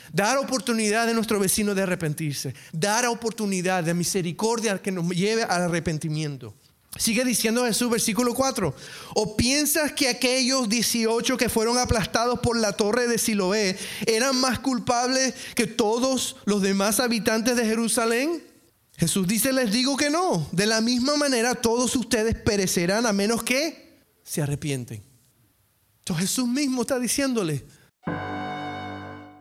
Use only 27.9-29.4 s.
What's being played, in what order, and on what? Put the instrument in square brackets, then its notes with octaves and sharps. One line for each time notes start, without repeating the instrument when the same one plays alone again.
[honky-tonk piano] G1 [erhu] F#5